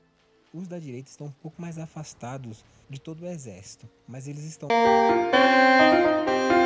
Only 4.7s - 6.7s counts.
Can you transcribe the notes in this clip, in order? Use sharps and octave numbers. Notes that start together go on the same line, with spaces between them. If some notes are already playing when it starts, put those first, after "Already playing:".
Already playing: A#3
G4
F4
C4 C#4
D#4
F4
D#4
C4 G4
F4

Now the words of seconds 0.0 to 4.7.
Os da direita estão um pouco mais afastados de todo o exército, mas eles estão